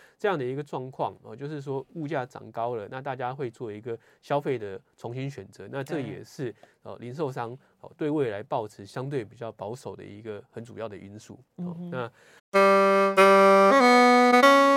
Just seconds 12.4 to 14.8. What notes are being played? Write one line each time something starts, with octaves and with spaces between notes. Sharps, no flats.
G3
G3
C#4
B3
B3
C#4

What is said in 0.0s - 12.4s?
这样的一个状况哦，就是说物价涨高了，那大家会做一个消费的重新选择。那这也是呃零售商哦对未来保持相对比较保守的一个很主要的因素。那